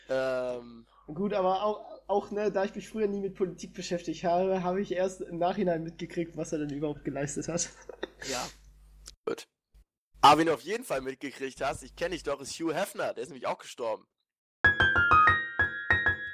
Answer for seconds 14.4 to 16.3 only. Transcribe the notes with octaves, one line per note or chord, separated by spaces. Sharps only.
G#6
G6
F6
D#6
A#6
G#6
A#6
G#6